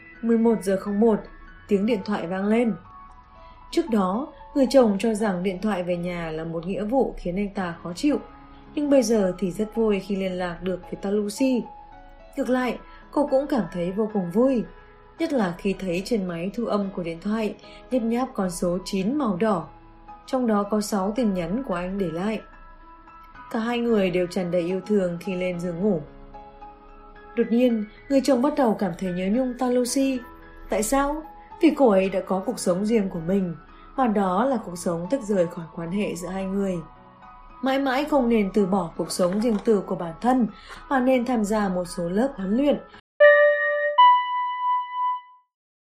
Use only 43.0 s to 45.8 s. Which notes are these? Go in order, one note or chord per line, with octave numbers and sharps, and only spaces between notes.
D5 A#6
B5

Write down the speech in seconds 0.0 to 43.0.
11 giờ 01, tiếng điện thoại vang lên. Trước đó, người chồng cho rằng điện thoại về nhà là một nghĩa vụ khiến anh ta khó chịu. Nhưng bây giờ thì rất vui khi liên lạc được với ta Lucy. Ngược lại, cô cũng cảm thấy vô cùng vui. Nhất là khi thấy trên máy thu âm của điện thoại nhấp nháp con số 9 màu đỏ trong đó có 6 tin nhắn của anh để lại. Cả hai người đều tràn đầy yêu thương khi lên giường ngủ. Đột nhiên, người chồng bắt đầu cảm thấy nhớ nhung Talosi. Tại sao? Vì cô ấy đã có cuộc sống riêng của mình, và đó là cuộc sống tách rời khỏi quan hệ giữa hai người. Mãi mãi không nên từ bỏ cuộc sống riêng tư của bản thân, mà nên tham gia một số lớp huấn luyện,